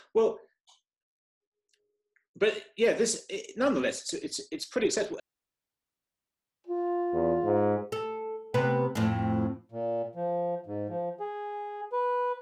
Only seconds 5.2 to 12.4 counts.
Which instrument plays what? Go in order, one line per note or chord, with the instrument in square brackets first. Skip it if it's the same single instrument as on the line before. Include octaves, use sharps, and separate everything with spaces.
[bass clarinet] F4
[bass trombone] E2
G#2
[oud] A4
C3 B3 B4
F2 A2
[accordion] A#2
F3
G#2
F3
G#4
B4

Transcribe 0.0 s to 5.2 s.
Well, but yeah, this it, nonetheless it's, it's it's pretty acceptable.